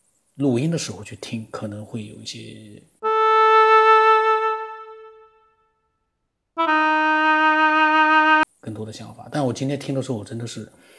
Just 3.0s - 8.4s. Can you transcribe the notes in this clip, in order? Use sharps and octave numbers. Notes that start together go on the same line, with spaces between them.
A4
E4
D#4